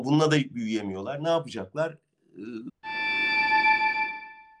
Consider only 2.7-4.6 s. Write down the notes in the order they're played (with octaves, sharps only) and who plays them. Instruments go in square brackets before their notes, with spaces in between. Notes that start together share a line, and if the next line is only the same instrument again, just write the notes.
[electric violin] A5 D7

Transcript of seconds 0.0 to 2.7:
bununla da büyüyemiyorlar. Ne yapacaklar? E,